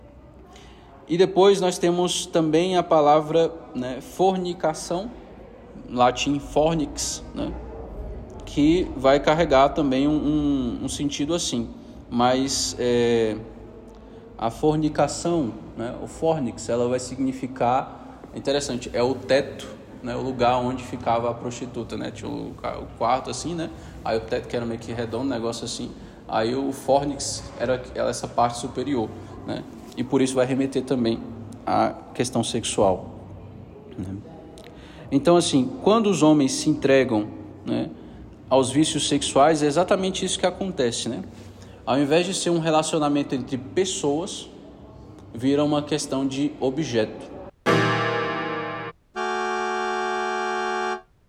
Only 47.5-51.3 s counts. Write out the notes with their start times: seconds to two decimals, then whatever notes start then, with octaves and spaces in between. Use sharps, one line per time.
47.66 A#2 D#3 E3 G3
49.16 A3 F#4 G#5 D6 F6 G6